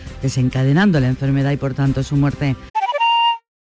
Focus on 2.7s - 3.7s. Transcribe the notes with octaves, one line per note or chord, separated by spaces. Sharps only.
A5
G5
B5
D5
A#5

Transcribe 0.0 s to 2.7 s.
desencadenando la enfermedad y por tanto su muerte.